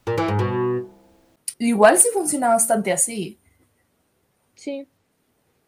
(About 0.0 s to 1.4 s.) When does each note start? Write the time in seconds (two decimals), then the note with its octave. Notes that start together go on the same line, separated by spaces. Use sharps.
0.07 A#2
0.18 E3
0.28 G#2
0.39 B2